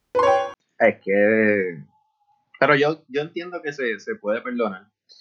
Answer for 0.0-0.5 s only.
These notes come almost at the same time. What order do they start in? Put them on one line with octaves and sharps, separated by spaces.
B4 C6 C#5 G5